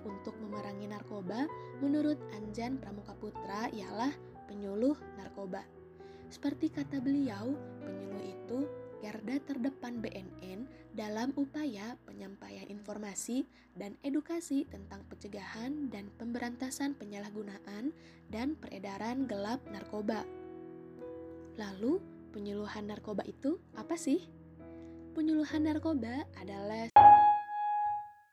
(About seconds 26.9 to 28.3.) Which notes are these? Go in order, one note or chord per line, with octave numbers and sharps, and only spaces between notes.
G#5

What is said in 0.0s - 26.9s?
untuk memerangi narkoba menurut Anjan Pramuka Putra ialah penyuluh narkoba. Seperti kata beliau, penyuluh itu garda terdepan BNN dalam upaya penyampaian informasi dan edukasi tentang pencegahan dan pemberantasan penyalahgunaan dan peredaran gelap narkoba. Lalu, penyuluhan narkoba itu apa sih? Penyuluhan narkoba adalah